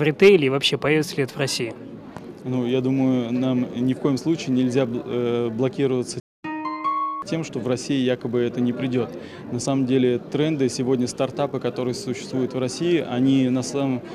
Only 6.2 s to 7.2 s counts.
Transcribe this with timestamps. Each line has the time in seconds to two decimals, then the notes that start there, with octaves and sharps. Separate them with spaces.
6.44 D#4
6.65 C6
6.84 C#6